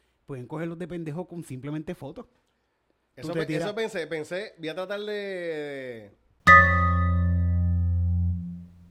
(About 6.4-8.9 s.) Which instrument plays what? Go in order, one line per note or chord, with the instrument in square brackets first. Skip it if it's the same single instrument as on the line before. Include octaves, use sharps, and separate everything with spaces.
[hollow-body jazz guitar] F2 C#5 [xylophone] D#6 A6 B6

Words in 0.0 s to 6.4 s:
Pueden cogerlos de pendejo con simplemente fotos. Pe- eso pensé, pensé, voy a tratar de...